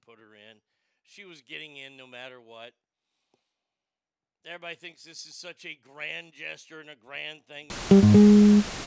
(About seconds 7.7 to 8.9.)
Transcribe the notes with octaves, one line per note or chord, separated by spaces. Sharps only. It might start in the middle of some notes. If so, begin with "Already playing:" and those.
G3
G#2
G#3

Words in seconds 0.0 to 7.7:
put her in. She was getting in no matter what. Everybody thinks this is such a grand gesture and a grand thing.